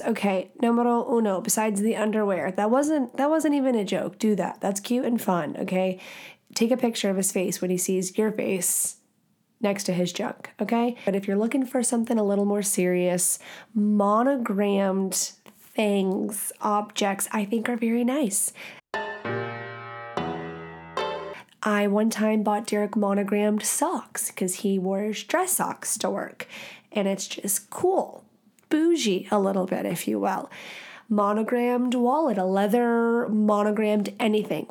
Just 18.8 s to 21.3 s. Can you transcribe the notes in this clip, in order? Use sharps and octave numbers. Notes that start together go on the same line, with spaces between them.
G#3 A5 A6
A#2 G4
E2 B3
G3 A4 C5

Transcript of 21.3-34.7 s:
I one time bought Derek monogrammed socks because he wears dress socks to work. And it's just cool, bougie a little bit, if you will. Monogrammed wallet, a leather monogrammed anything.